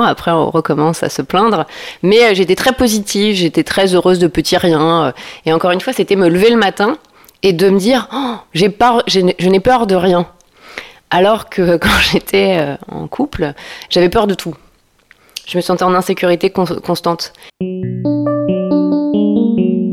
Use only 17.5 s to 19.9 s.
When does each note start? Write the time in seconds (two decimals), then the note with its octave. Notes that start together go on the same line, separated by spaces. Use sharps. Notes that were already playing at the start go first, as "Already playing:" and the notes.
17.61 F#3
17.83 B2
18.05 D4
18.26 D5
18.49 F#3
18.71 D4
18.92 D4
19.14 G#3
19.36 A#3
19.58 F#3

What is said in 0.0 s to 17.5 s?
Après, on recommence à se plaindre. Mais euh, j'étais très positive, j'étais très heureuse de petits riens. Et encore une fois, c'était me lever le matin et de me dire, oh, j'ai peur, je n'ai peur de rien. Alors que quand j'étais euh, en couple, j'avais peur de tout. Je me sentais en insécurité constante.